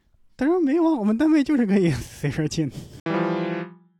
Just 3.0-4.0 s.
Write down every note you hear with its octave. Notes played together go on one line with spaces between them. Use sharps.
E3 F3 G3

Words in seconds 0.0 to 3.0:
他说没有啊，我们单位就是可以随便进。